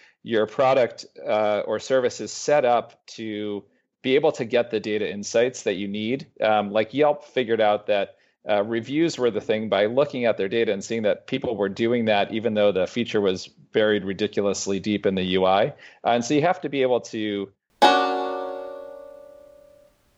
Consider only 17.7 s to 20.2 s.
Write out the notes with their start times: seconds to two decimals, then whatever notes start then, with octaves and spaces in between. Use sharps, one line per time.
17.82 C#4 D4 F#4 A#4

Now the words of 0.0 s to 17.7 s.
your product uh, or service is set up to be able to get the data insights that you need. Um, like Yelp figured out that uh, reviews were the thing by looking at their data and seeing that people were doing that, even though the feature was buried ridiculously deep in the UI. And so you have to be able to,